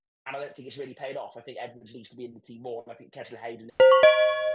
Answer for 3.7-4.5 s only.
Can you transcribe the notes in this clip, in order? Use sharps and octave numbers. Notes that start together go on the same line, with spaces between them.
C5
C#6
D#5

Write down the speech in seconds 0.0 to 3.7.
and I don't think it's really paid off. I think Edwards needs to be in the team more, and I think Kesler Hayden